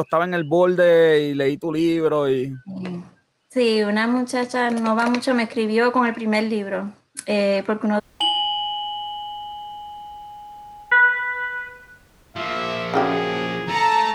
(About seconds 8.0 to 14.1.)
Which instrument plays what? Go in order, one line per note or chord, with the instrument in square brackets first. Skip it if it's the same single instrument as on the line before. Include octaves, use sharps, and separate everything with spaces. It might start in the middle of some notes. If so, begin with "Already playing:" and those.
[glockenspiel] G#5 F#7 G7
[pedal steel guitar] B4
[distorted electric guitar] F3 A#3 [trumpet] E5
[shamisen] C#3 F#3 G4 [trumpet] G#4
[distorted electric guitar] A3 [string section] A5 A#5